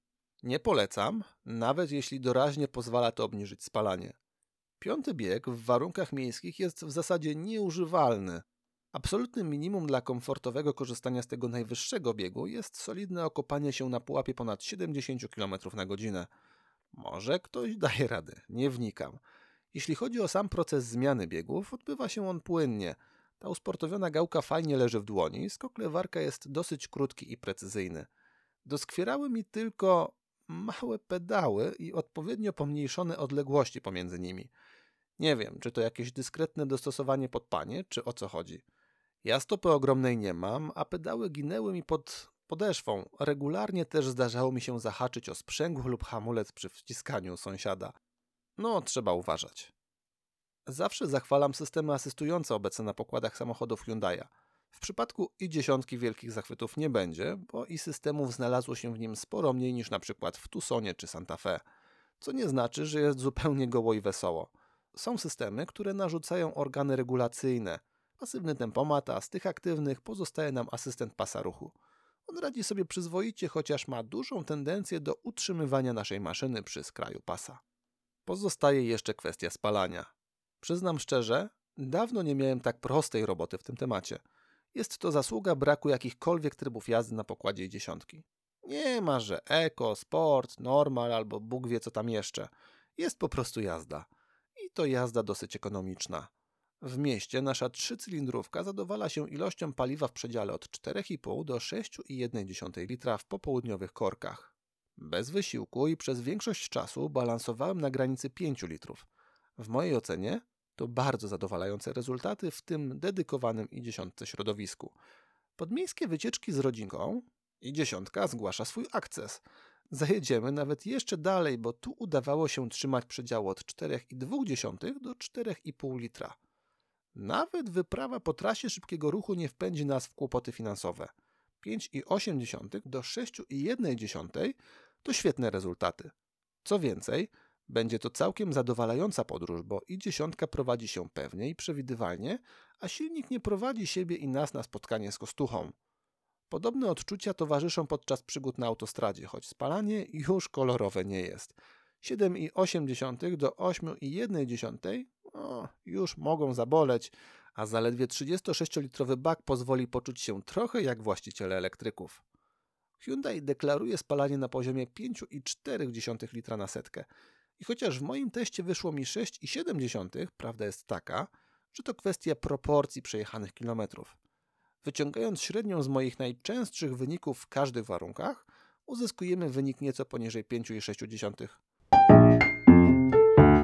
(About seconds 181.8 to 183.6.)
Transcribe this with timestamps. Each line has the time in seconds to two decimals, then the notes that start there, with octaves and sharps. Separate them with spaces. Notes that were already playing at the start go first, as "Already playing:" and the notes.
181.93 G5
182.09 A#1
182.41 C7
182.67 F2
182.87 C3
183.12 A4
183.38 D2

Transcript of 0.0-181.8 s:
Nie polecam, nawet jeśli doraźnie pozwala to obniżyć spalanie. Piąty bieg w warunkach miejskich jest w zasadzie nieużywalny. Absolutnym minimum dla komfortowego korzystania z tego najwyższego biegu jest solidne okopanie się na pułapie ponad 70 km na godzinę. Może ktoś daje radę, nie wnikam. Jeśli chodzi o sam proces zmiany biegów, odbywa się on płynnie. Ta usportowiona gałka fajnie leży w dłoni, skok lewarka jest dosyć krótki i precyzyjny. Doskwierały mi tylko małe pedały i odpowiednio pomniejszone odległości pomiędzy nimi. Nie wiem, czy to jakieś dyskretne dostosowanie pod panie, czy o co chodzi. Ja stopy ogromnej nie mam, a pedały ginęły mi pod podeszwą, regularnie też zdarzało mi się zahaczyć o sprzęgło lub hamulec przy wciskaniu sąsiada. No, trzeba uważać. Zawsze zachwalam systemy asystujące obecne na pokładach samochodów Hyundai'a. W przypadku i dziesiątki wielkich zachwytów nie będzie, bo i systemów znalazło się w nim sporo mniej niż na przykład w Tucsonie czy Santa Fe, co nie znaczy, że jest zupełnie goło i wesoło. Są systemy, które narzucają organy regulacyjne, pasywny tempomat, a z tych aktywnych pozostaje nam asystent pasa ruchu. On radzi sobie przyzwoicie, chociaż ma dużą tendencję do utrzymywania naszej maszyny przy skraju pasa. Pozostaje jeszcze kwestia spalania. Przyznam szczerze, dawno nie miałem tak prostej roboty w tym temacie. Jest to zasługa braku jakichkolwiek trybów jazdy na pokładzie dziesiątki. Nie ma, że eko, sport, normal albo Bóg wie co tam jeszcze. Jest po prostu jazda. I to jazda dosyć ekonomiczna. W mieście nasza trzycylindrówka zadowala się ilością paliwa w przedziale od 4,5 do 6,1 litra w popołudniowych korkach. Bez wysiłku i przez większość czasu balansowałem na granicy 5 litrów. W mojej ocenie to bardzo zadowalające rezultaty w tym dedykowanym i dziesiątce środowisku. Podmiejskie wycieczki z rodzinką i dziesiątka zgłasza swój akces. Zajedziemy nawet jeszcze dalej, bo tu udawało się trzymać przedział od 4,2 do 4,5 litra. Nawet wyprawa po trasie szybkiego ruchu nie wpędzi nas w kłopoty finansowe. 5,8 do 6,1 to świetne rezultaty. Co więcej, będzie to całkiem zadowalająca podróż, bo i dziesiątka prowadzi się pewnie i przewidywalnie, a silnik nie prowadzi siebie i nas na spotkanie z kostuchą. Podobne odczucia towarzyszą podczas przygód na autostradzie, choć spalanie już kolorowe nie jest. 7,8 do 8,1 o, już mogą zaboleć, a zaledwie 36-litrowy bak pozwoli poczuć się trochę jak właściciele elektryków. Hyundai deklaruje spalanie na poziomie 5,4 litra na setkę. I chociaż w moim teście wyszło mi 6,7, prawda jest taka, że to kwestia proporcji przejechanych kilometrów. Wyciągając średnią z moich najczęstszych wyników w każdych warunkach, uzyskujemy wynik nieco poniżej 5,6.